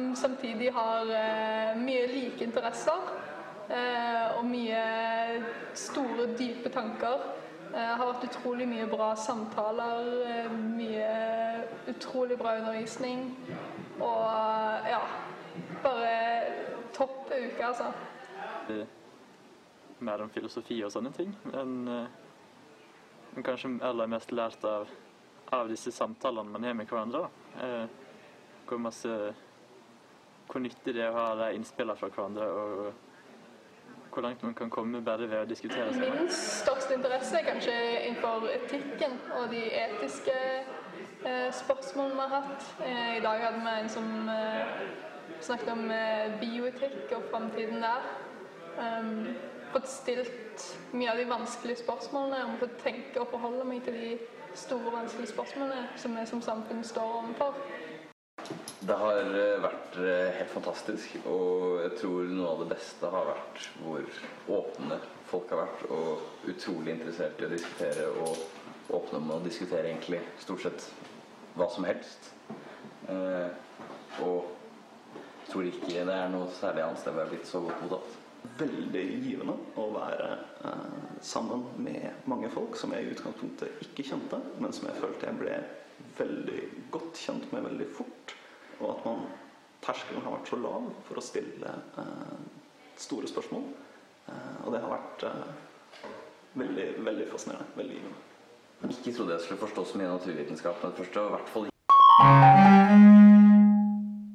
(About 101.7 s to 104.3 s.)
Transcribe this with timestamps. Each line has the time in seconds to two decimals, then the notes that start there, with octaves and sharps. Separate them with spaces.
101.90 C#6
102.00 C6
102.09 A#5
102.19 C#3 G#5
102.42 G5
102.54 G3
102.65 G#5
102.87 G#3